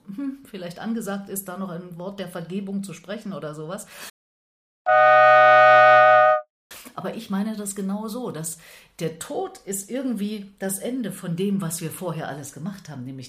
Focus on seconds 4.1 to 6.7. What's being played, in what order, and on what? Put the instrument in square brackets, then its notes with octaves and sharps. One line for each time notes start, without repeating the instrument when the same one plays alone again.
[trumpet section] D#5 F#5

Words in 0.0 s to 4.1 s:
hm, vielleicht angesagt ist, da noch ein Wort der Vergebung zu sprechen oder sowas.